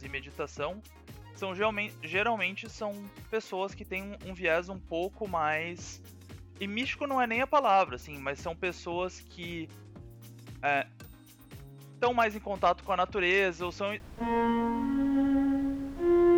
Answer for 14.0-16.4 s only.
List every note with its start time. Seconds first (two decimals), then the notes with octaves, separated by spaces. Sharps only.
14.19 A#3
14.64 C#4
15.98 F4